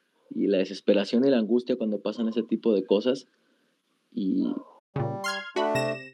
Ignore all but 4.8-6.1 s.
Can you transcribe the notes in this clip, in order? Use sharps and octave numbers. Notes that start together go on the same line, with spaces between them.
A#2 C#3 G3
C6 F6 G#6
A3 D4 F#4 B5
C3 A#6 E7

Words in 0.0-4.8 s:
la desesperación y la angustia cuando pasan ese tipo de cosas. Y,